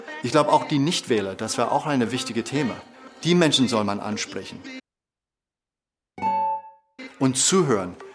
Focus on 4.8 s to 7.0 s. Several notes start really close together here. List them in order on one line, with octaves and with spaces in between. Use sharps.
F#5 A5 C#5